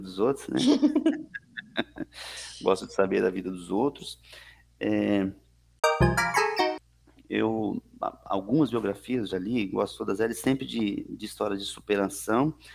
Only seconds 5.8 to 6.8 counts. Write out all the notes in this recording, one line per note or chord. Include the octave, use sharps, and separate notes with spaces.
A#4 D#5 G5 D6
C2 F3 G#5
F5 G#5 A#5 B5 D6
G#4 A4 G#5 A#5 B5 C#6
D#4 F#4 A#5 D7 E7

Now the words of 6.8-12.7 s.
eu algumas biografias já li, gosto todas elas, sempre de, de história de superação,